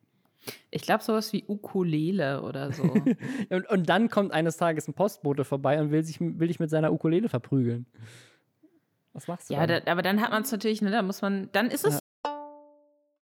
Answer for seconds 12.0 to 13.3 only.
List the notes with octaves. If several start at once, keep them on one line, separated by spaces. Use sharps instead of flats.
D4